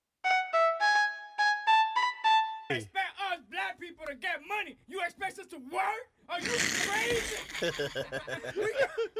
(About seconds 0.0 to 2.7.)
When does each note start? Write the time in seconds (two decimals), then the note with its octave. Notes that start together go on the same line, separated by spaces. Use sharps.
0.25 F#5
0.53 E5
0.81 G#5
1.39 G#5
1.67 A5
1.96 B5
2.24 A5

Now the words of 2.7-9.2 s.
expect black people to get money. You expect us to work? Are you crazy? we, got,